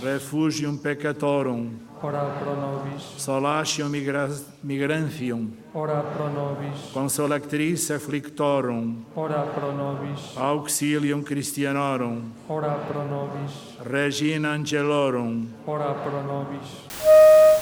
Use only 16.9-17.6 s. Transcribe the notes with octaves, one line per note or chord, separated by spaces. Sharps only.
D#5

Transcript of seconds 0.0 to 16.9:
Refugium peccatorum, ora pro nobis. Solatium migra migrantium, ora pro nobis. Consolactris afflictorum, ora pro nobis. Auxilium Christianorum, ora pro nobis. Regina Angelorum, ora pro nobis.